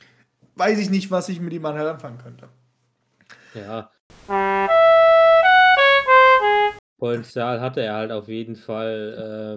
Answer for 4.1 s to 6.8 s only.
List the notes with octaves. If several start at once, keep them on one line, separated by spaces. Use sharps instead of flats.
G3
E5
F#5
C#5
C5
G#4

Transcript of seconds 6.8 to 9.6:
Potenzial hatte er halt auf jeden Fall.